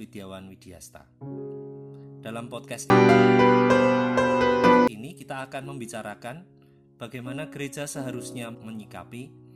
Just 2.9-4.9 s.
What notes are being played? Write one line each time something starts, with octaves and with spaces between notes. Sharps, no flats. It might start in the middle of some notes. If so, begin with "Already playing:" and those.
Already playing: B2 G3 B3 D4 G5
F5
B4
C5
C5
B4
F3 B3 D4 B4